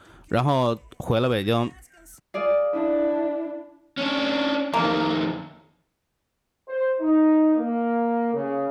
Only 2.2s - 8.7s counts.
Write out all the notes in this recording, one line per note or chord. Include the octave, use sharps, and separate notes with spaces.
G#4 D5 F5
D4 E4
C#4 D4
F2 D#3 A#3
C5
D#4
A#3
C#3